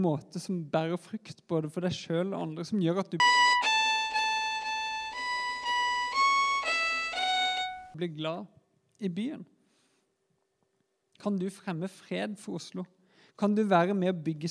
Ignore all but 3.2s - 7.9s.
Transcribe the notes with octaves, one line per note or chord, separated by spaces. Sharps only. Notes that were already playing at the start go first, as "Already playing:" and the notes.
Already playing: B5
A5
A5
A5
B5
B5
C#6
E5
F#5